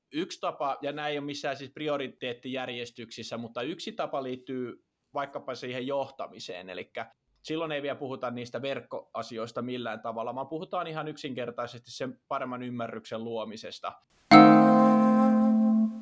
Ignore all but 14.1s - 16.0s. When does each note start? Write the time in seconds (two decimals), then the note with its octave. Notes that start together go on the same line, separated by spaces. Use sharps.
14.31 D#3 A3 C4 F5 F#5 E6